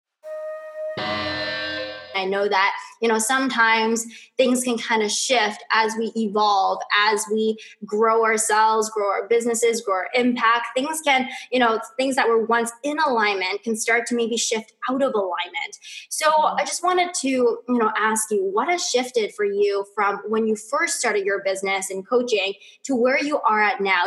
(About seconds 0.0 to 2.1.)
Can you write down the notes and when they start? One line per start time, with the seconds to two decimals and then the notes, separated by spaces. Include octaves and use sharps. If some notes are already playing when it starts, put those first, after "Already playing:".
0.24 D#5
0.98 C5 F#5